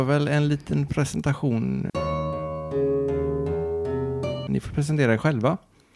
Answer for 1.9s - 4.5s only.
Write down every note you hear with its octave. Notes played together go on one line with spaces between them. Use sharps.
D#2 C#5
D#2
C#3
D#2
E2
C3
D5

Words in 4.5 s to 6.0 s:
ni får presentera er själva.